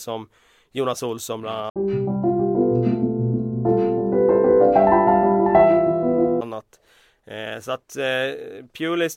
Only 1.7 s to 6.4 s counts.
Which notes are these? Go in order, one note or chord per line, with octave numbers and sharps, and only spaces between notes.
G3 G4
C3
G3
G3 F4
G3 G4
B3 F4 A4
B2
A3
A3
B2
A3
B2
G3 F4 A4
C4
G3
C4 G4 B4
E4 A4 C5
C4 G4 B4
D4 D5 F5
G3 E5 G5
A5
F4 G5 B5
G3 F5 A5
G3
F4
A5
E3 E5 G5
F4
E3
B3
F4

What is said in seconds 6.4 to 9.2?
annat. Eh, så att eh, Pulis